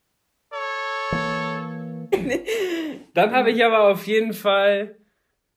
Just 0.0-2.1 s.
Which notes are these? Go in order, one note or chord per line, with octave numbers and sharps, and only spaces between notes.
A4 C#5
E3 A#3